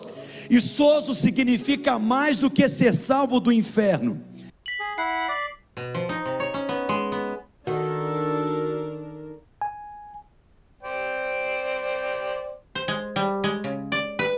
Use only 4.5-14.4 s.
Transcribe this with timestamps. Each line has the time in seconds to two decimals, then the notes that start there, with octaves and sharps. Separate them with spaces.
4.66 B6 F#7
4.79 G#4
4.98 E4 F#5 C7
5.29 D5 B6
5.77 B2
5.94 F3
6.09 D#4
6.26 C3
6.40 C#5
6.54 C#4
6.69 B3
6.89 G#3
7.12 B3
7.67 D#3 D4 F#4 A4 A#4
9.61 G#5
10.83 C5 D5 G5
12.75 C5
12.88 G#3
13.16 G3
13.44 G#3
13.64 C#3
13.92 D5
14.19 B4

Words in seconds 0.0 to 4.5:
E soso significa mais do que ser salvo do inferno.